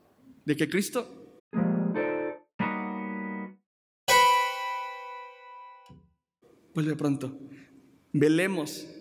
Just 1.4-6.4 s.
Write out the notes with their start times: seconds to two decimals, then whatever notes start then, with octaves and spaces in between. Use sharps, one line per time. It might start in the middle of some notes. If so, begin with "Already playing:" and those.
1.53 F3 G3 G#3 A#3 G#4
1.94 D#4 F4 A4 C5 D5
2.60 G3 A#3 B3 C#4 D#4 F#4
4.08 B4 C5 G5 B5 C#6